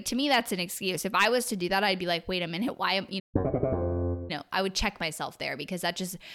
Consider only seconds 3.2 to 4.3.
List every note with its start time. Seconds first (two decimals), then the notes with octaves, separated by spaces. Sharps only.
3.35 F#2
3.45 C3
3.54 B2
3.63 C3
3.72 F2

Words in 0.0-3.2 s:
To me, that's an excuse. If I was to do that, I'd be like, wait a minute, why am, you